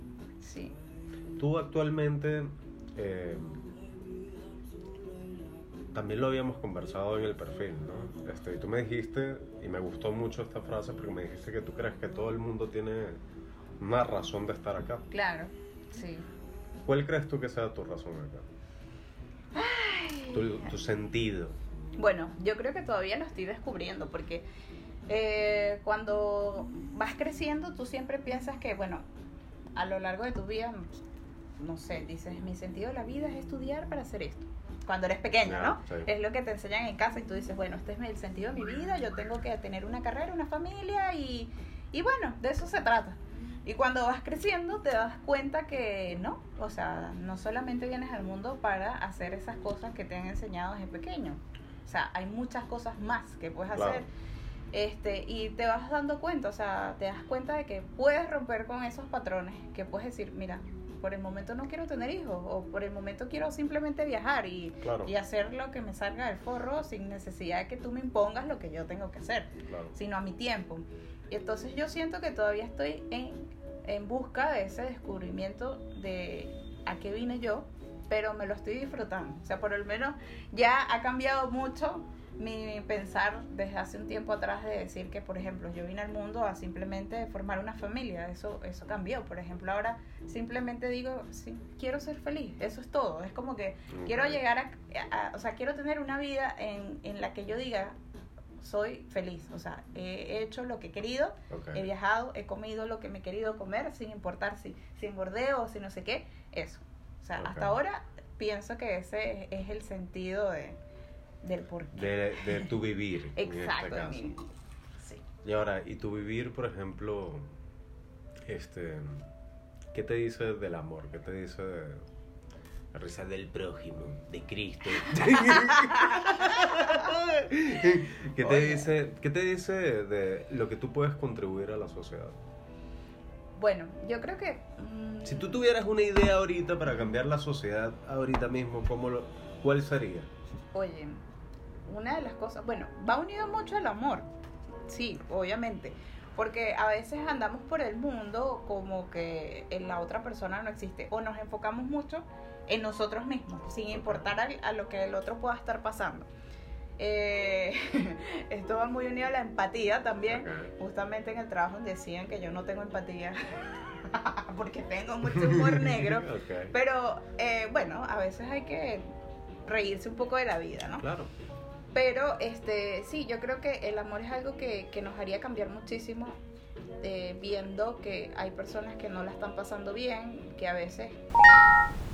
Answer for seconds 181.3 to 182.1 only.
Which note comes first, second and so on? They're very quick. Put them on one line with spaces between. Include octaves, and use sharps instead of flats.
A#5 G#5 A#6 F6 E6